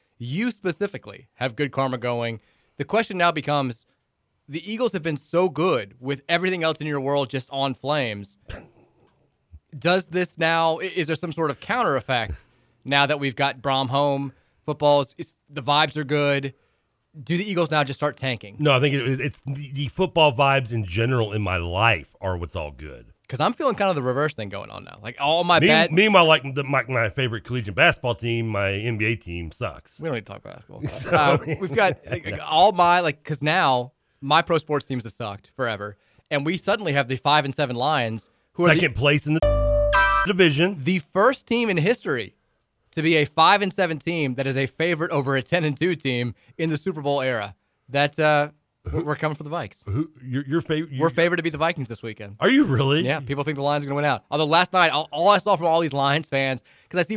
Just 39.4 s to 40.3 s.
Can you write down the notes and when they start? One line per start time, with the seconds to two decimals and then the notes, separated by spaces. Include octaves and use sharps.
39.42 G#1 D5
39.93 B5 D6 E6 G6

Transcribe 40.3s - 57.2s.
division. the, the first team in history to be a five and seven team that is a favorite over a ten and two team in the Super Bowl era. That uh, we're we're coming for the Vikes. Who your your favorite? We're favored to beat the Vikings this weekend. Are you really? Yeah, people think the Lions are going to win out. Although last night, all, all I saw from all these Lions fans, because I see